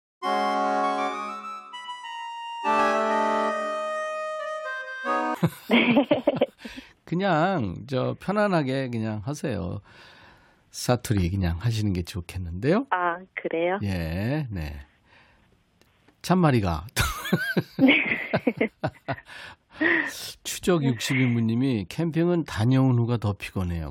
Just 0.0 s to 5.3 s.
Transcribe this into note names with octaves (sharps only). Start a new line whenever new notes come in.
G#3 C#4 F#4 C6
C#6
D6
D#6
E6
E6
B5
B5
A#5
A3 D4 G4 A5
G#5
E5
D#5
D5
D#5
C5
C5
B3 D#4 G#4 C#5